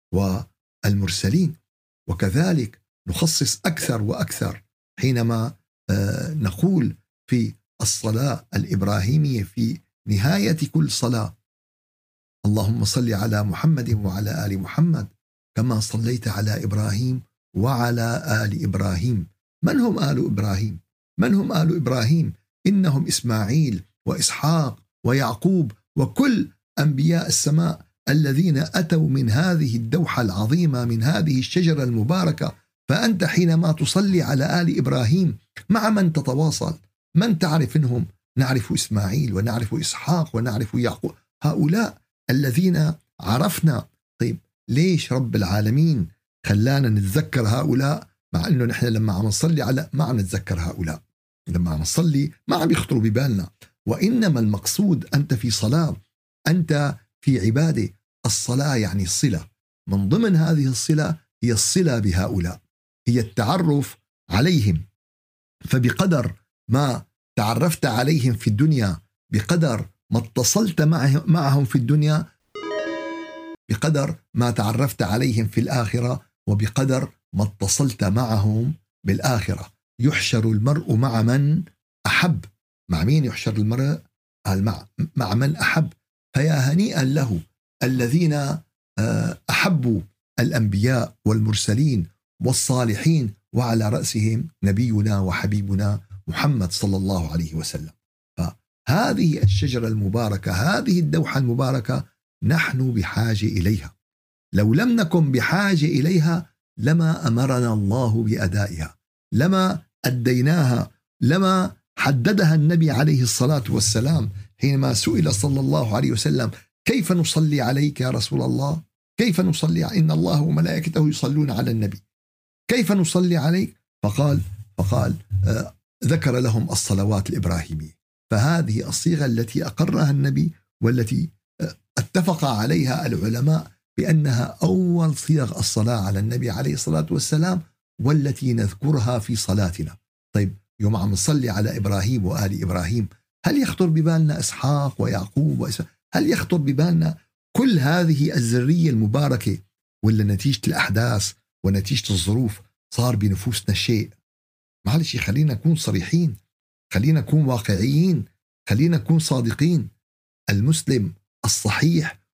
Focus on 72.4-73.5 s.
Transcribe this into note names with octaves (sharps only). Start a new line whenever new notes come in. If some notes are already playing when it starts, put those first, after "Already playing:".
G#4
E4
D#5
C#5
E4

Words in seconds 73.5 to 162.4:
بقدر ما تعرفت عليهم في الآخرة وبقدر ما اتصلت معهم بالآخرة. يحشر المرء مع من أحب. مع مين يحشر المرء؟ قال مع مع من أحب. فيا هنيئا له الذين آه، أحبوا الأنبياء والمرسلين والصالحين وعلى رأسهم نبينا وحبيبنا محمد صلى الله عليه وسلم. فهذه الشجرة المباركة هذه الدوحة المباركة نحن بحاجة إليها. لو لم نكن بحاجة إليها لما أمرنا الله بأدائها لما أديناها لما حددها النبي عليه الصلاة والسلام حينما سئل صلى الله عليه وسلم كيف نصلي عليك يا رسول الله؟ كيف نصلي؟ إن الله وملائكته يصلون على النبي. كيف نصلي عليك؟ فقال فقال آه ذكر لهم الصلوات الإبراهيمية. فهذه الصيغة التي أقرها النبي والتي آه اتفق عليها العلماء بأنها أول صيغ الصلاة على النبي عليه الصلاة والسلام والتي نذكرها في صلاتنا. طيب يوم عم نصلي على إبراهيم وآل إبراهيم هل يخطر ببالنا إسحاق ويعقوب وإسحاق؟ هل يخطر ببالنا كل هذه الذرية المباركة ولا نتيجة الأحداث ونتيجة الظروف صار بنفوسنا شيء؟ معلش خلينا نكون صريحين خلينا نكون واقعيين خلينا نكون صادقين. المسلم الصحيح